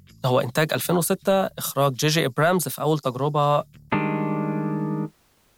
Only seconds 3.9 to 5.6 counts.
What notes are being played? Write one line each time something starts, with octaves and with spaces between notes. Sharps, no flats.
D#3 G3 G#3 D4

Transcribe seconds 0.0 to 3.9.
هو إنتاج 2006 إخراج جي جي إبرامز في أول تجربة